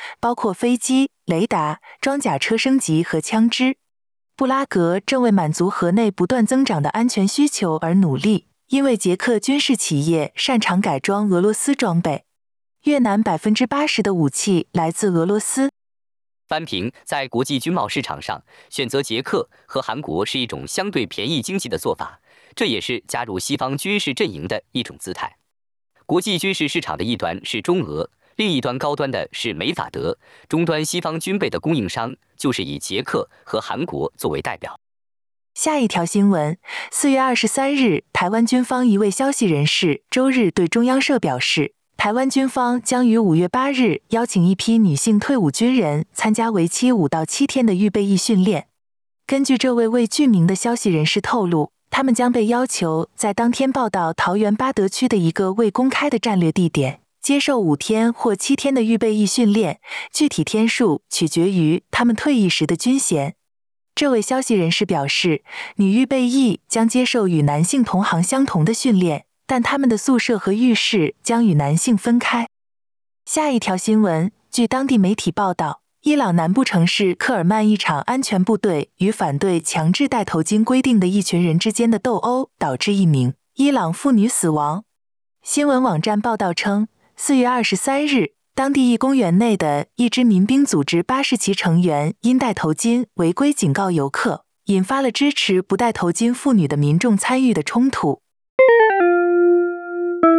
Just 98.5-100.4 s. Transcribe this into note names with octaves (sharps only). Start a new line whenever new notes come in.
C5
A#4
A4
G4
F4
E4